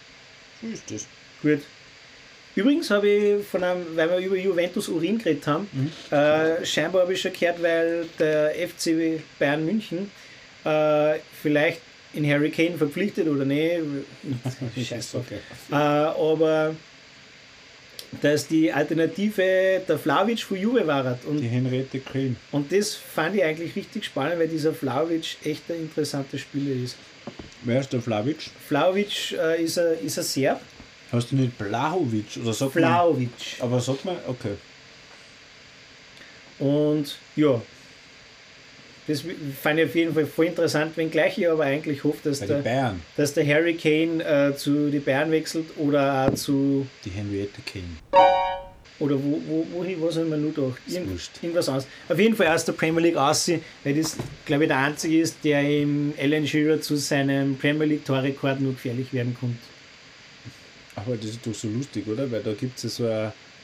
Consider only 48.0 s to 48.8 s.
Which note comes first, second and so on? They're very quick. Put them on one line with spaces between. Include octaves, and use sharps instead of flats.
C#5 A#5 F#5 G5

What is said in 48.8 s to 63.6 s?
oder wo, wo, wohin, was haben wir nur gedacht? Irgend, irgendwas anderes. Auf jeden Fall aus der Premier League aussehen, weil das, glaube ich, der einzige ist, der im Alan Shearer zu seinem Premier League Torrekord nur gefährlich werden konnte. Aber das ist doch so lustig, oder? Weil da gibt es ja so ein,